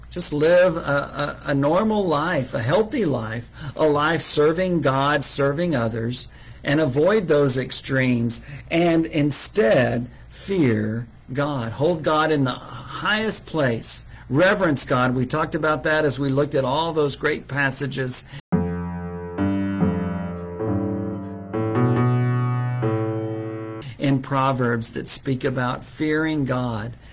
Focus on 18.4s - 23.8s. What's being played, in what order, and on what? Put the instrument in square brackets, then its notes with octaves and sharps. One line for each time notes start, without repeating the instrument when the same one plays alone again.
[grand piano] F2
G2
F2
A2
G2
A2
B2
B2
A2